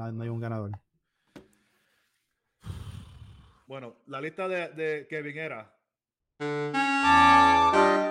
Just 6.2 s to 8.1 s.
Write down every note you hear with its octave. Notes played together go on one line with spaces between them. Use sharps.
D3
C#4
E2 A5 D6
G3 D4 F4 D#5